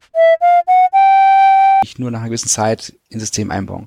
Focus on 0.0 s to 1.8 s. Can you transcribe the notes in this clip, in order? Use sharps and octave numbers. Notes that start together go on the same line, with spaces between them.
E5
F5
F#5
G5